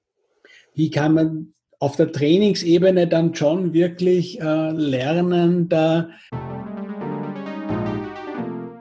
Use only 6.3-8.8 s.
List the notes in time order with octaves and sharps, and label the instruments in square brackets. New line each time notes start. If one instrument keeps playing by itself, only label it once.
[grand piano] F1 F2 C3 [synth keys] A3
[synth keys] G3
G#3
G3
G#3
[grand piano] D3 F#3 A#3 [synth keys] G3
[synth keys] G#3
G3
C#4
D#4
[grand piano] A#1 G#2 F3 G#3 [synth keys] D#4
[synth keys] G4
F#4
G4
D4
B3
[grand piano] C3 F3 A3 [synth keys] A#3